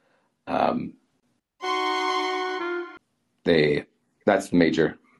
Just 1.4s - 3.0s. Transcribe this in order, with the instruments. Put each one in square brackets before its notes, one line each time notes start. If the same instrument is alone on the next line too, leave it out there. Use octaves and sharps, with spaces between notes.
[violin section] D#4 C6 C#6 [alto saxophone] F#4
[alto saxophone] F4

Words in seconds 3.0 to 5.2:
they that's the major